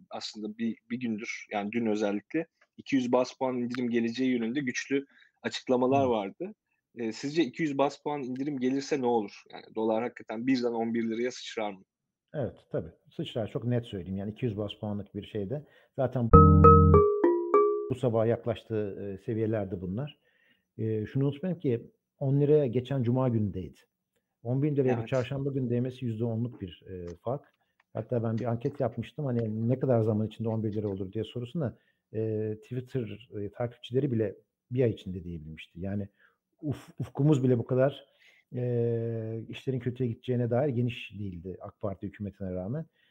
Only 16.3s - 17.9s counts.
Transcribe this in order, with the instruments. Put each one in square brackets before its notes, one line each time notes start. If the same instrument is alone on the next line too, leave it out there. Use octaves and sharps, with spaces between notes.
[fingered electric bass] F2 D#3 G3 D4 [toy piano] A#4
[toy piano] A#4
G#4
F4
G#4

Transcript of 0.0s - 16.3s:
aslında bir, bir gündür yani dün özellikle 200 bas puan indirim geleceği yönünde güçlü açıklamalar vardı. E, sizce 200 bas puan indirim gelirse ne olur? Yani dolar hakikaten birden 11 liraya sıçrar mı? Evet tabii sıçrar çok net söyleyeyim yani 200 bas puanlık bir şeyde zaten